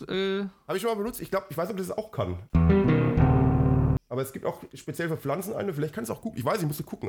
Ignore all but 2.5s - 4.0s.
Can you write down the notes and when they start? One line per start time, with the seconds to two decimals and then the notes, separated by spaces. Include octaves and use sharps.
2.55 E2
2.69 G3
2.84 B2 D#3
3.17 D1 C3